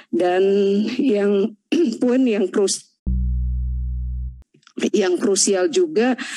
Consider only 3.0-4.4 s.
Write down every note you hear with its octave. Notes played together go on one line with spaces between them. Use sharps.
B1